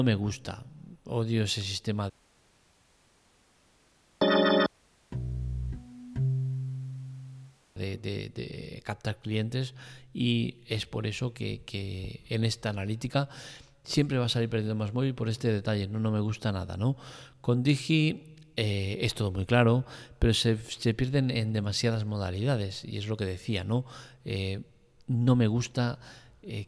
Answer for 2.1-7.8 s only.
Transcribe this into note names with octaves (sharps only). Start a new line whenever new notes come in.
F#3 G#3 C#4 D4 D#5 A6
B1
B3
C3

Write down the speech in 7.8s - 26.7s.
de, captar clientes y es por eso que, en esta analítica siempre va a salir perdiendo más móvil por este detalle, no, no me gusta nada, ¿no? Con Digi eh, es todo muy claro, pero se, pierden en demasiadas modalidades y es lo que decía, ¿no? Eh, no me gusta eh,